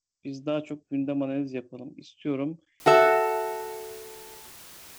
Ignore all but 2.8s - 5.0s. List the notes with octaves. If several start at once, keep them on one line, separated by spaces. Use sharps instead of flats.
F#4 A4 E5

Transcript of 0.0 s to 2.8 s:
biz daha çok gündem analiz yapalım istiyorum.